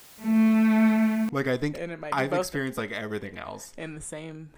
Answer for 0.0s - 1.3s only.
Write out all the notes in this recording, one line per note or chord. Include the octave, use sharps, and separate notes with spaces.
A3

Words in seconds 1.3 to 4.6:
like i think And it might i've experienced like everything else In the same.